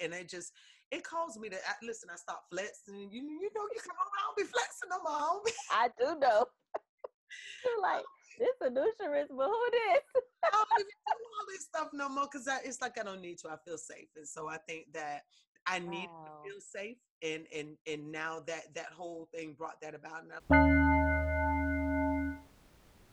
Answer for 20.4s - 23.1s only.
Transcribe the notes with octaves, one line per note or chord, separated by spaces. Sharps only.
D#2 C#4 D#5 A5 F#6 C7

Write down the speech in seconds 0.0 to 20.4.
And it just, it caused me to listen, I stopped flexing. You, you know, you come home, I don't be flexing no more. I do know. You're like, this a new but who this? I don't even do all this stuff no more because it's like I don't need to. I feel safe. And so I think that I need wow. to oh. feel safe and and and now that that whole thing brought that about in our